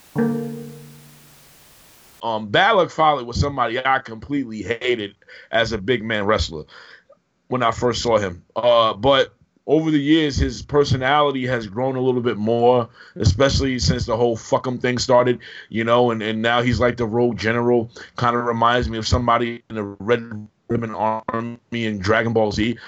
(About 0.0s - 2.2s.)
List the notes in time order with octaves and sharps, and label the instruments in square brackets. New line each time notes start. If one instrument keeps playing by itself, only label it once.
[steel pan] D3 A#3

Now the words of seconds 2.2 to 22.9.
Um, Bad Luck Fale was somebody I completely hated as a big man wrestler when I first saw him. Uh, but over the years, his personality has grown a little bit more, especially since the whole fuck 'em thing started, you know, and, and now he's like the rogue general. Kind of reminds me of somebody in the red ribbon army in Dragon Ball Z.